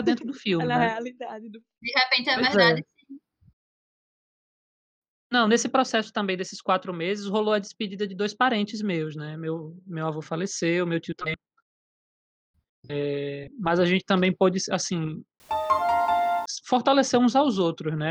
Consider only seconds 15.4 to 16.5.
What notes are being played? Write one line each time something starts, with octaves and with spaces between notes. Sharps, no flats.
D#5 A5
C6
F5
A#5
F5 A5